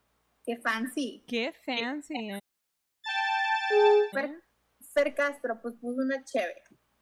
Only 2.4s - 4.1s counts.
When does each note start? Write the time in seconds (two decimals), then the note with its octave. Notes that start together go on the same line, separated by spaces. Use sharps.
3.04 G5 A5 A6
3.71 G#4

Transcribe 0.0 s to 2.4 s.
Qué fancy. qué fancy, ¿eh?